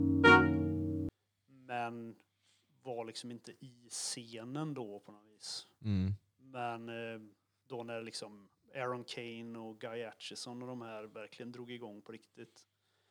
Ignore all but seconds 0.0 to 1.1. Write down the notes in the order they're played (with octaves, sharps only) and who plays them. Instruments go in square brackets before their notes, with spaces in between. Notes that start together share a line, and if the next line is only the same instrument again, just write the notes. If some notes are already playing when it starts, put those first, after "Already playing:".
Already playing: [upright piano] F#2 D#3 A#3 C#4
[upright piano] F#2 D#3 A#3 C#4 [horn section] F#4 A#4